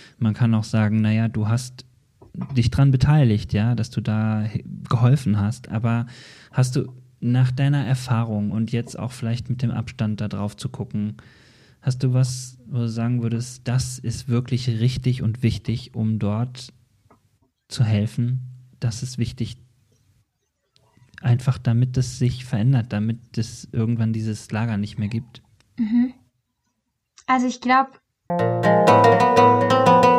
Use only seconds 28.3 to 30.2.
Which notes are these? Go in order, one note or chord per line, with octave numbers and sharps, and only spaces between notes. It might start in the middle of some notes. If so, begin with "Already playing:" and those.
Already playing: F3
A#2
F3 G#3
A2 B3
A#3
F#3
B3
A2 B3
F#3
C4
F2 B3
B3